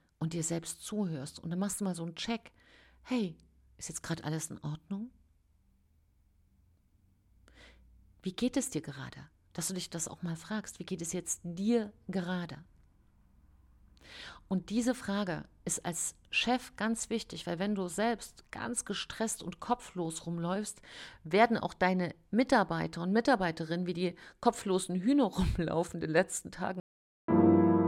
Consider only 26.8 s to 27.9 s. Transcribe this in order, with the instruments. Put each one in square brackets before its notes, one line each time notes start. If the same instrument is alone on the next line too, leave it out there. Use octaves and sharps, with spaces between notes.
[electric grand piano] G2 F3 A#3 E4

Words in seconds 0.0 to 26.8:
und dir selbst zuhörst. Und dann machst du mal so einen Check. Hey, ist jetzt gerade alles in Ordnung? Wie geht es dir gerade? Dass du dich das auch mal fragst. Wie geht es jetzt dir gerade? Und diese Frage ist als Chef ganz wichtig, weil wenn du selbst ganz gestresst und kopflos rumläufst, werden auch deine Mitarbeiter und Mitarbeiterinnen wie die kopflosen Hühner rumlaufen in den letzten Tagen